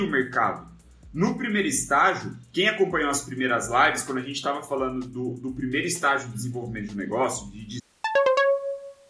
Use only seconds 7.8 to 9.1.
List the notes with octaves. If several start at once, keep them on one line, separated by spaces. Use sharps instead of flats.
A5
C#5
C5
C#5